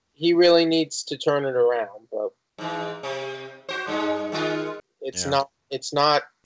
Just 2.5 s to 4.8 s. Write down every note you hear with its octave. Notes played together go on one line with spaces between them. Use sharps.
G#2 E3
C3
F#4 C5
G2 G#3
D#3 G#3 F4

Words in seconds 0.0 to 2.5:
he really needs to turn it around, but